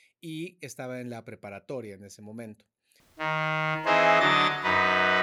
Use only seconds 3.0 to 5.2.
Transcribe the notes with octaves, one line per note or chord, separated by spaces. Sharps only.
D#3
E3 C4 D#4 G#4 C5
D3 F#3 D#5 A6
F#2 D#4 B4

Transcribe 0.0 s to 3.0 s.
y estaba en la preparatoria en ese momento.